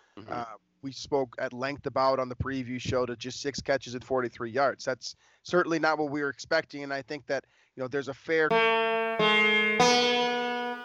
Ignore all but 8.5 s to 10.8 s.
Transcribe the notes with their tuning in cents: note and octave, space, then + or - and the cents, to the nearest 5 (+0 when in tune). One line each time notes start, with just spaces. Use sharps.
A3 +45
G#3 +35
B3 -25